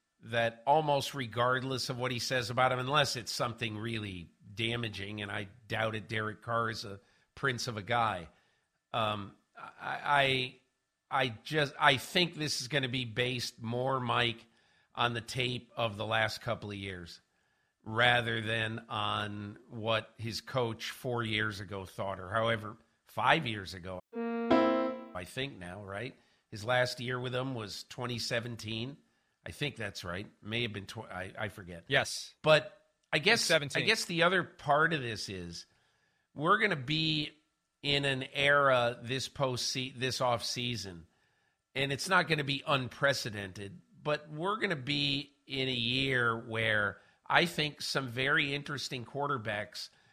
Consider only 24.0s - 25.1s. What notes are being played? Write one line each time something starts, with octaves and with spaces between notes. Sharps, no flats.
A#3
C4 E4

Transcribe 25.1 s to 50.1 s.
I think now, right? His last year with them was 2017. I think that's right. May have been tw- I, I forget. Yes, but I guess 17. I guess the other part of this is we're going to be in an era this post this off season, and it's not going to be unprecedented. But we're going to be in a year where I think some very interesting quarterbacks